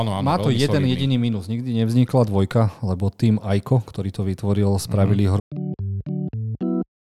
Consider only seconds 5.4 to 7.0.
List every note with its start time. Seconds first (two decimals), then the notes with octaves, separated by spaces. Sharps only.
5.52 D3 F#3
5.79 G2
6.06 D3 F#3
6.33 A2
6.61 F#3 B3 E4